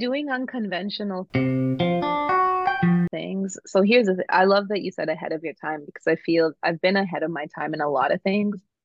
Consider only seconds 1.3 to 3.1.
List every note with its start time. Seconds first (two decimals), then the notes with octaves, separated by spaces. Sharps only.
1.35 C3
1.80 F3
2.02 D4
2.29 F#4
2.67 G5
2.83 F3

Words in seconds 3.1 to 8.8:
things, so here's the thing. I love that you said ahead of your time because I feel I've been ahead of my time in a lot of things